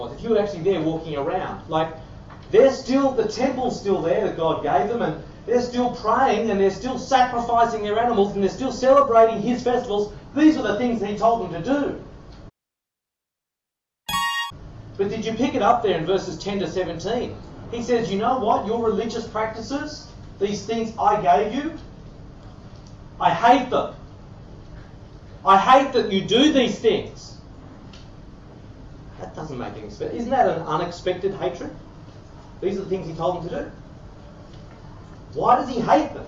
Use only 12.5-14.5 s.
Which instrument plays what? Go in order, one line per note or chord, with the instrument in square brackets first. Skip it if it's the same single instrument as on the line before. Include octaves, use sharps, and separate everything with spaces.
[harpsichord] G#5 C#6 [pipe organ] A#5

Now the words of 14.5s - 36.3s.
But did you pick it up there in verses 10 to 17? He says, You know what? Your religious practices, these things I gave you, I hate them. I hate that you do these things. That doesn't make any sense. Isn't that an unexpected hatred? These are the things he told them to do. Why does he hate them?